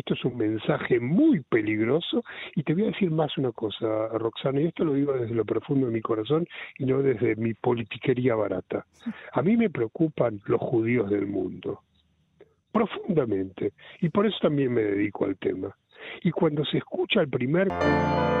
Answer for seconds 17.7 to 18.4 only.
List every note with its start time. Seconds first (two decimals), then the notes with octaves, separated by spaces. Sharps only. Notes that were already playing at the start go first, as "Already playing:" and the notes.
Already playing: F2 F5
17.81 D3 F3 A3 D5
18.17 B4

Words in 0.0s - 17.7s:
esto es un mensaje muy peligroso y te voy a decir más una cosa, Roxana, y esto lo digo desde lo profundo de mi corazón y no desde mi politiquería barata. A mí me preocupan los judíos del mundo profundamente, y por eso también me dedico al tema. Y cuando se escucha al primer